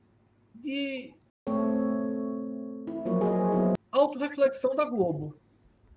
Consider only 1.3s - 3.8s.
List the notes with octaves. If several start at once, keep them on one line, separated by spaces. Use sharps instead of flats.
A3 C4 A4 C#5
E4
F3 F#3 A#3 C#5
G#4 C5 D#5
F#3 B3 E4